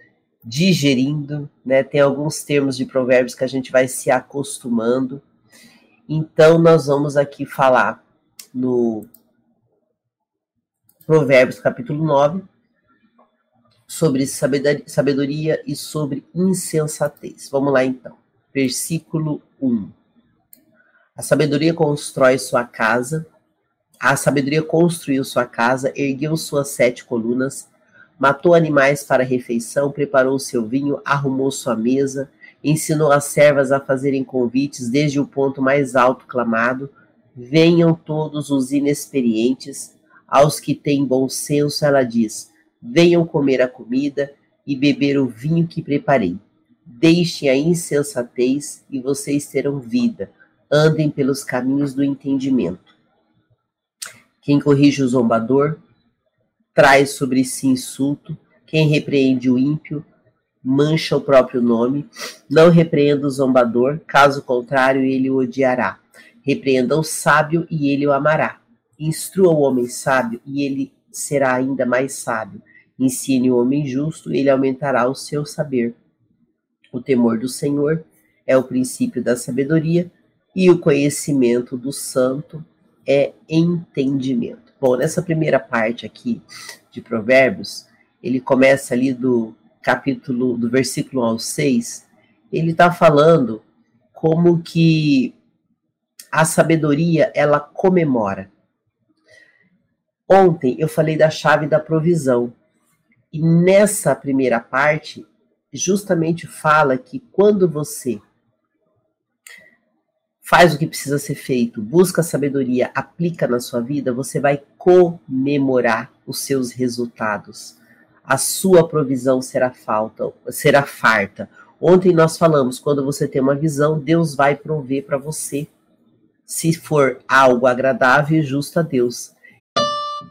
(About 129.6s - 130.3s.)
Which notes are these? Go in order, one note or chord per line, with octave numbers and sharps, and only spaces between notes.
D5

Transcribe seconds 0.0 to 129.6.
digerindo, né? Tem alguns termos de provérbios que a gente vai se acostumando. Então nós vamos aqui falar no Provérbios capítulo 9 sobre sabedoria e sobre insensatez. Vamos lá então. Versículo 1. A sabedoria constrói sua casa, a sabedoria construiu sua casa, ergueu suas sete colunas, matou animais para refeição, preparou seu vinho, arrumou sua mesa, ensinou as servas a fazerem convites desde o ponto mais alto clamado: Venham todos os inexperientes, aos que têm bom senso, ela diz: Venham comer a comida e beber o vinho que preparei. Deixem a insensatez e vocês terão vida andem pelos caminhos do entendimento. Quem corrige o zombador traz sobre si insulto, quem repreende o ímpio mancha o próprio nome. Não repreenda o zombador, caso contrário, ele o odiará. Repreenda o sábio e ele o amará. Instrua o homem sábio e ele será ainda mais sábio. Ensine o homem justo, ele aumentará o seu saber. O temor do Senhor é o princípio da sabedoria e o conhecimento do santo é entendimento. Bom, nessa primeira parte aqui de Provérbios, ele começa ali do capítulo, do versículo 1 ao 6, ele está falando como que a sabedoria ela comemora. Ontem eu falei da chave da provisão. E nessa primeira parte, justamente fala que quando você faz o que precisa ser feito, busca sabedoria, aplica na sua vida, você vai comemorar os seus resultados. A sua provisão será falta, será farta. Ontem nós falamos, quando você tem uma visão, Deus vai prover para você. Se for algo agradável e justo a Deus.